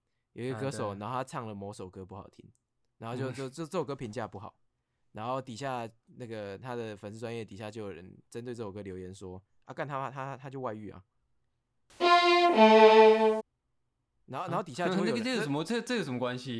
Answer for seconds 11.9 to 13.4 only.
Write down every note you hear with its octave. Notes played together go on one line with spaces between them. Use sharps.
F4
A3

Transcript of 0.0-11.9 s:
有一个啊歌手，对然后他唱了某首歌不好听，然后就嗯就就这首歌评价不好，然后底下那个他的粉丝专业底下就有人针对这首歌留言说啊干他妈他他就外遇啊，